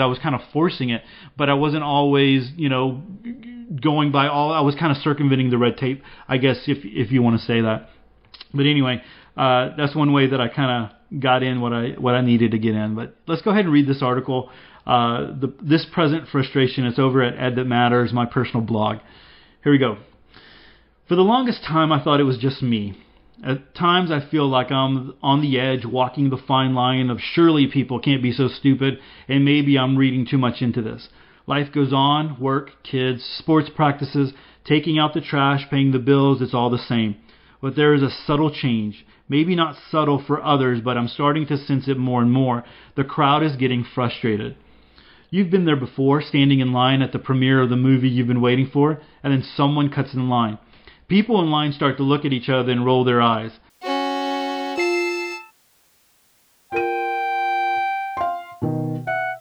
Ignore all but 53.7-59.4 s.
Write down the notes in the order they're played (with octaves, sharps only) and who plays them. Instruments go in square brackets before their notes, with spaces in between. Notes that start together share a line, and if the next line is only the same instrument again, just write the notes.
[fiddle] C#4 F#4
[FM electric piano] F4 C7 [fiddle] A5 E6
[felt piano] F4 A#4 D#7 [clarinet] G5
[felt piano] F5 C6
B2 D#3
[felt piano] E5 [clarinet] F#5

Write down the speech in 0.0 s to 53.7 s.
I was kind of forcing it, but I wasn't always, you know, going by all. I was kind of circumventing the red tape, I guess, if if you want to say that. But anyway, uh, that's one way that I kind of got in what I what I needed to get in. But let's go ahead and read this article. Uh, the, this present frustration. It's over at Ed That Matters, my personal blog. Here we go. For the longest time, I thought it was just me. At times, I feel like I'm on the edge, walking the fine line of surely people can't be so stupid, and maybe I'm reading too much into this. Life goes on, work, kids, sports practices, taking out the trash, paying the bills, it's all the same. But there is a subtle change. Maybe not subtle for others, but I'm starting to sense it more and more. The crowd is getting frustrated. You've been there before, standing in line at the premiere of the movie you've been waiting for, and then someone cuts in line. People in line start to look at each other and roll their eyes.